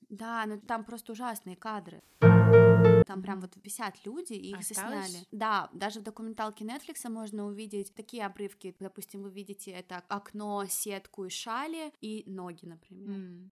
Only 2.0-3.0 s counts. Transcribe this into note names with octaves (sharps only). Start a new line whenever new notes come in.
A1 A2 F3 A3 A#4
A#4
A4